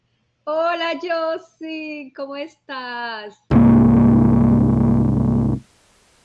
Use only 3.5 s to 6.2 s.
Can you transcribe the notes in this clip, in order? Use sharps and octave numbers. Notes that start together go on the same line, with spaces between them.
C2 G#2 A#3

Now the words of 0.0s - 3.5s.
Hola Josie, ¿cómo estás?